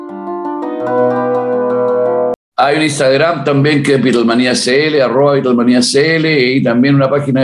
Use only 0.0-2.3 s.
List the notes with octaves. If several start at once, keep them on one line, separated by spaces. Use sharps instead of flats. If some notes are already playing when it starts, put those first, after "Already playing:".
Already playing: D4 F4
G3
F4
D4
B3 D#4 D#5
B2
B3 B4
B2
G4
B3
B3
G#3
B2
B2
F3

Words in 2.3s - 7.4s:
Hay un Instagram también que es Beatlemanía CL, arroba Beatlemanía CL, y también una página